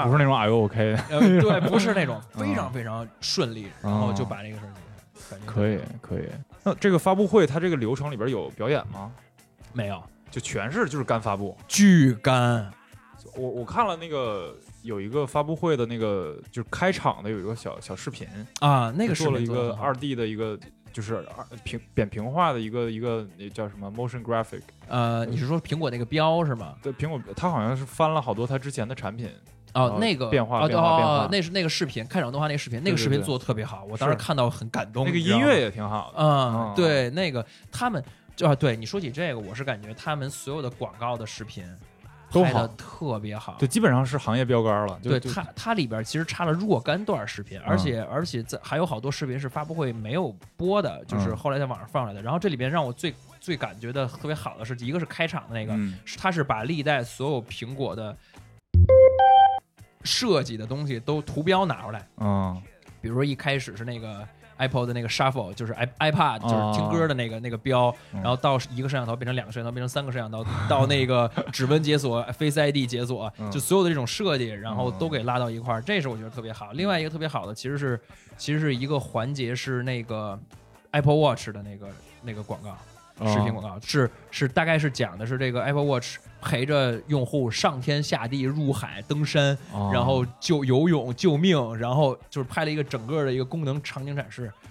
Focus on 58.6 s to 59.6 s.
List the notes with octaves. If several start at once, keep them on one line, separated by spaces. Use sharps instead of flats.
F2
C5
G5